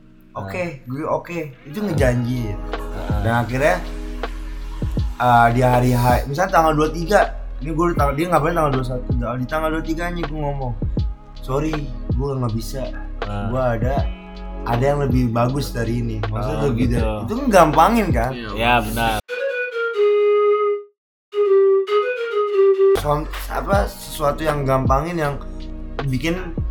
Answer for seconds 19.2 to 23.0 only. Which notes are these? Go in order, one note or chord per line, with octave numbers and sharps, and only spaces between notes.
B4
C#5
B4
A#4
G#4
G#4
G4
G#4
B4
A#4
G#4
G#4
G4
G4